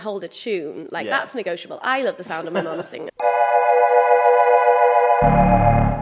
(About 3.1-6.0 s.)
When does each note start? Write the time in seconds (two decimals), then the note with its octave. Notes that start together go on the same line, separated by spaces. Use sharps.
3.20 B4 D5 F5 G#5
5.22 D1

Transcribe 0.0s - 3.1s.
hold a tune, like Yeah. that's negotiable. I love the sound of my mum singing